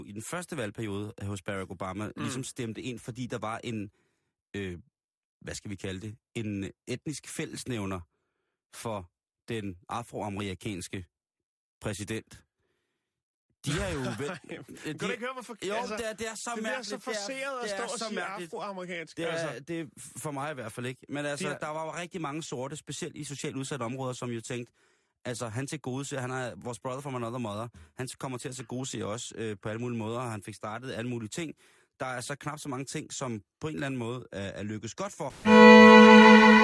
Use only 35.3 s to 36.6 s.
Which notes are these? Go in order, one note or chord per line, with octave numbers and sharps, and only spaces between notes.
A3 B4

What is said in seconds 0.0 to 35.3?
i den første valgperiode hos Barack Obama, mm. ligesom stemte ind, fordi der var en, øh, hvad skal vi kalde det, en etnisk fællesnævner for den afroamerikanske præsident. De har jo... Vel, Kan du ikke høre, hvorfor... Jo, det, er, det er så det mærkeligt. så forseret at det er stå og sige afroamerikansk. Det er, altså. det er for mig i hvert fald ikke. Men altså, De er- der var jo rigtig mange sorte, specielt i socialt udsatte områder, som jo tænkte, altså han til gode ser, han er vores brother from another mother, han kommer til at se gode se os øh, på alle mulige måder, og han fik startet alle mulige ting. Der er så knap så mange ting, som på en eller anden måde er, er lykkes godt for